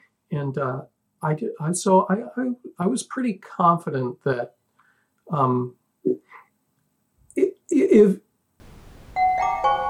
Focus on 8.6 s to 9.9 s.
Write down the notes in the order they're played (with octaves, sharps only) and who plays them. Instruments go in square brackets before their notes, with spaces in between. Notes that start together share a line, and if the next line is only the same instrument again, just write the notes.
[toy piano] F#5
E5 G5 A#5 D6
C5 G#5 C#6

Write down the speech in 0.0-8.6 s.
and uh, I did. I so I, I I was pretty confident that um, if